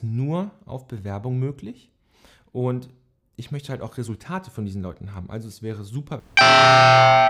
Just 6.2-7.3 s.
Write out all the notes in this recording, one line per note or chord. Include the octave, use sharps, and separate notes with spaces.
E5 G5